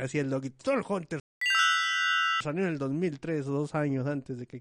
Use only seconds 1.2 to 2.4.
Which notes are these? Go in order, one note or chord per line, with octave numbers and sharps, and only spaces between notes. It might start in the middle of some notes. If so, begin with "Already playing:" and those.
E6 F#6 G6 B6 F7